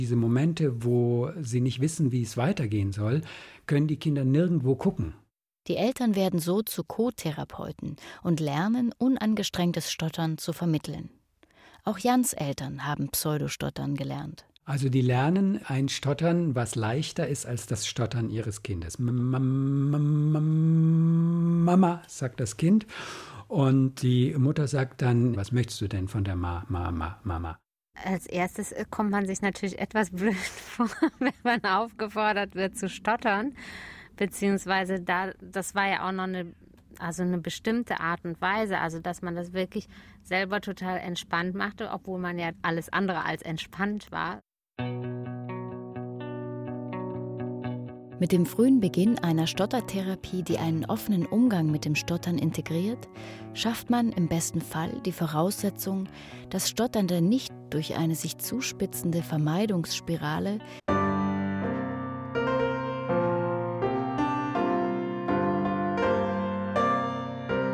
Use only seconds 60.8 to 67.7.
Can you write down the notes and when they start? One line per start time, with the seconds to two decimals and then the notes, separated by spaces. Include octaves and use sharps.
60.88 G2 D3 G3 D5
61.62 C3 A#3
62.35 C3 A#3 A#4
62.47 C5
62.60 A#4
63.08 A#2 F3 C4
63.81 C3 A#3 G4
64.18 D4
64.55 C3 G3 A#3 F4
65.28 G2 D3 G3 C4 F4
65.65 F4
65.97 A#4
66.02 G2 G3 A#3 C5
66.76 C3 A#3 D5
67.49 C3 G3 C4 A#4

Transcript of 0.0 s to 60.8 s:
diese Momente, wo sie nicht wissen, wie es weitergehen soll, können die Kinder nirgendwo gucken. Die Eltern werden so zu Co-Therapeuten und lernen, unangestrengtes Stottern zu vermitteln. Auch Jans Eltern haben Pseudostottern gelernt. Also die lernen ein Stottern, was leichter ist als das Stottern ihres Kindes. Mama, sagt das Kind. Und die Mutter sagt dann, was möchtest du denn von der Ma, Ma, Ma, Mama? Als erstes äh, kommt man sich natürlich etwas blöd vor, wenn man aufgefordert wird zu stottern. Beziehungsweise da, das war ja auch noch eine, also eine bestimmte Art und Weise, also dass man das wirklich selber total entspannt machte, obwohl man ja alles andere als entspannt war. Mit dem frühen Beginn einer Stottertherapie, die einen offenen Umgang mit dem Stottern integriert, schafft man im besten Fall die Voraussetzung, dass Stotternde nicht durch eine sich zuspitzende Vermeidungsspirale